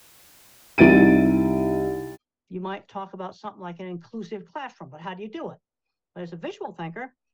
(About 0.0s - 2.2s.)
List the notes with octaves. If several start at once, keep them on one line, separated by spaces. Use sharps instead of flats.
C2 D#4 E4 A6 D7 D#7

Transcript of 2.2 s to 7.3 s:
You might talk about something like an inclusive classroom, but how do you do it? But as a visual thinker,